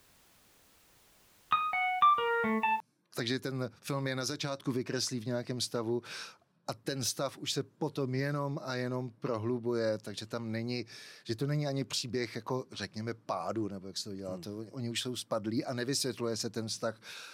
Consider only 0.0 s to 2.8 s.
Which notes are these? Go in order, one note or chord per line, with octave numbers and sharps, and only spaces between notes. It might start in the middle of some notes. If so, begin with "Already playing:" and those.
D#6
F#5
D6
A#4
A3
A5